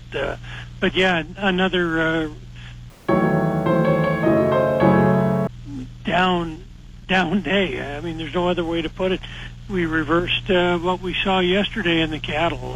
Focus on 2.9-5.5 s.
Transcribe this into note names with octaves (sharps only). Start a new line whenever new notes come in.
E2 D#3 F#3 A3 C#5
E2 D#3 F#3 A3 C5
C#5
C#5
F#2 C#3 F#3 A3 D#5
C5
F#2 C#3 F#3 A3 C#5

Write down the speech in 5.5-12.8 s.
down down day. I mean, there's no other way to put it. We reversed uh, what we saw yesterday in the cattle.